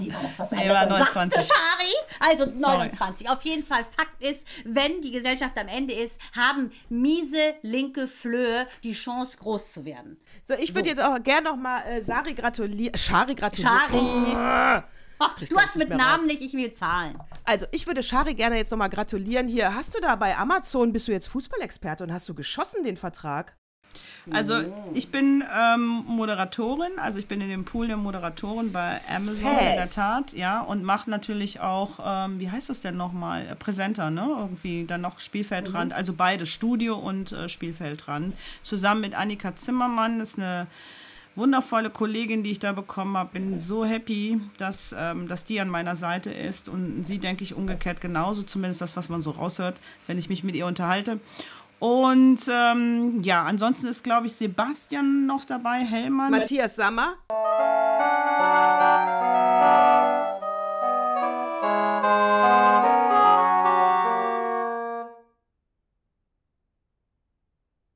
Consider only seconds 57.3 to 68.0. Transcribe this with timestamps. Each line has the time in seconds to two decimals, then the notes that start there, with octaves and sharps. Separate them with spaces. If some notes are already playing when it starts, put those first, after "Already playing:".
Already playing: A3
57.44 D#5
57.51 E5
57.59 C#4 F5
57.99 D4 F#5
58.26 F#5
58.39 F#3
58.53 F#5
58.80 F#3 G5
59.07 F5
59.20 B3 F5
59.34 E5
59.61 D4
60.01 G3
60.41 G3 D#5
60.82 B3
61.16 C#5
61.22 E4 D5
61.62 G#3 C#5
62.02 G#3 C5
62.43 B3
62.83 C#4 A#4
63.10 G#4
63.23 F#3
63.37 F#4
63.64 F#4 G4
64.04 A#3